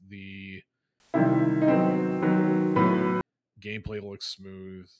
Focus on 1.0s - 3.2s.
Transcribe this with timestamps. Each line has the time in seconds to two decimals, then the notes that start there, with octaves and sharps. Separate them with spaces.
1.14 C3 D#3 G3 E4
1.62 D#4
1.68 D#3 F#3 B3 C4
2.22 D#3 F#3 B3
2.76 A2 F#3 B3 B4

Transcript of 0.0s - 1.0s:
The